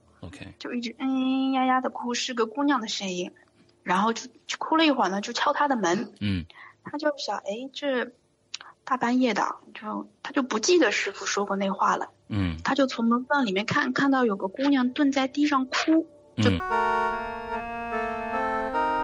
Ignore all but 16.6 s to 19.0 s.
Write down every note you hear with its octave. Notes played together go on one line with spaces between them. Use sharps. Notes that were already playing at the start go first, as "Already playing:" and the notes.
Already playing: F#4
A3 A#4
A#3
A#3
A3 A4
C4 A4
D#4 A#4